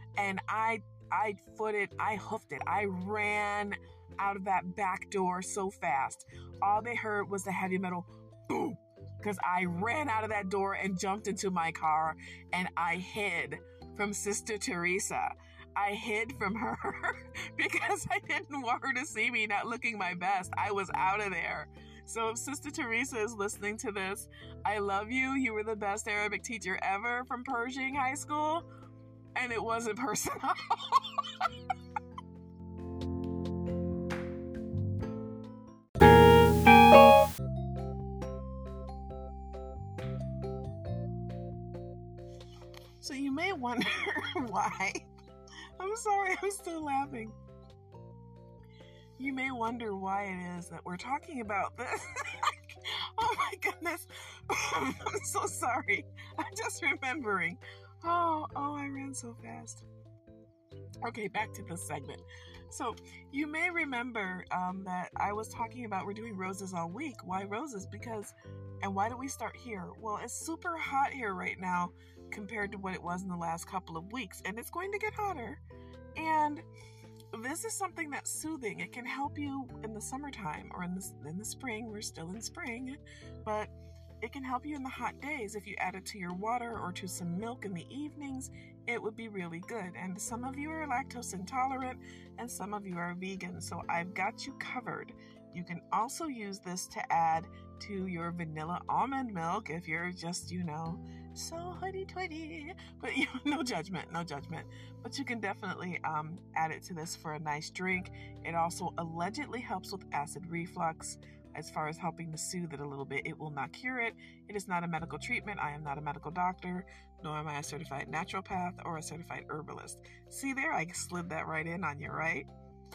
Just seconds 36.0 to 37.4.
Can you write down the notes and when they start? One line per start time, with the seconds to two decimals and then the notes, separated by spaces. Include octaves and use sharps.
36.01 E2 A#2 G#4 A#4
36.67 A#3 G5 G#5
36.92 C#5 D#5